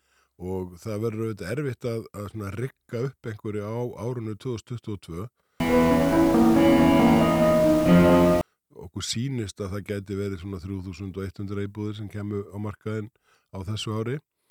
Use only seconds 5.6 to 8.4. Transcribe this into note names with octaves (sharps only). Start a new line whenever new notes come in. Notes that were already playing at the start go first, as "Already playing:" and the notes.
Already playing: E2 E3
B4
C#4
E4
A#3
E2 E3 C#4
C#4
A#3
D#5
D#5
D#4
F2 F3 D#5
D#5